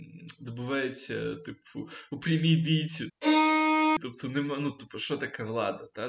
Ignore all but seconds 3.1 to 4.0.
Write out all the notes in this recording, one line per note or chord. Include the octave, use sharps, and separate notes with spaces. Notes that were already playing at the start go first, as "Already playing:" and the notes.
D#4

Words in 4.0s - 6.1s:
Тобто, нема, ну, типу, що таке влада, та?